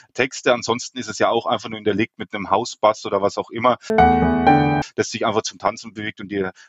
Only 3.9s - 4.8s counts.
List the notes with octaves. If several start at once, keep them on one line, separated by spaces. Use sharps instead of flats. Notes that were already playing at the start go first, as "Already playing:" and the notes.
Already playing: A3
E2 F#5
E2
D3 G5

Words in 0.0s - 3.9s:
Texte. Ansonsten ist es ja auch einfach nur hinterlegt mit einem Hausbass oder was auch immer,